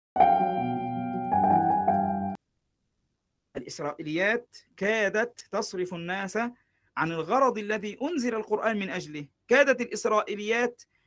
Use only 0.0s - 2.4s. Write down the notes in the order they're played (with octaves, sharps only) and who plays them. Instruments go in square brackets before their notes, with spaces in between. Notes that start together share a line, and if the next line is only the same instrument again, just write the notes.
[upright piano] F#5
F#3 F5 G5
F#3
B2
B2
F#3
F#3
G2 F#5 G#5
G5
E3 F#5 G#5
G3 F#5 G#5
G2 F5 G5
G2